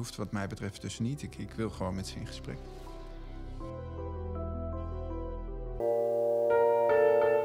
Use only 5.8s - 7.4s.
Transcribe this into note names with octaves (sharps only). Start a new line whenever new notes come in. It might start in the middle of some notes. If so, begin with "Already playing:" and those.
Already playing: A#2 G4
A#4
A4
A4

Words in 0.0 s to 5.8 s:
hoeft wat mij betreft dus niet. Ik, ik wil gewoon met ze in gesprek.